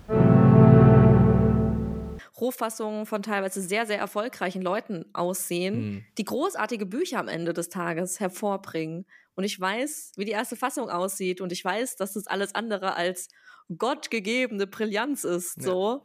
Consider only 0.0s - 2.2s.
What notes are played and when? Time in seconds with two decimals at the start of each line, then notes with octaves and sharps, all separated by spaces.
0.12 C#2 A2 C3 E3 F#3 A3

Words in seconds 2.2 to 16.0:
Rohfassungen von teilweise sehr, sehr erfolgreichen Leuten aussehen, mhm. die großartige Bücher am Ende des Tages hervorbringen. Und ich weiß, wie die erste Fassung aussieht und ich weiß, dass das alles andere als gottgegebene Brillanz ist, so.